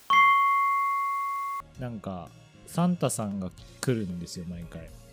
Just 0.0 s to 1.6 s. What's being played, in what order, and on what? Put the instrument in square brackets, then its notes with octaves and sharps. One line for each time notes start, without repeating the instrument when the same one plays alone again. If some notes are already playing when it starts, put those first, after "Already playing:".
[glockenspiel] C#6 C7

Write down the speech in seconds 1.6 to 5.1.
なんか、サンタさんが来るんですよ、毎回。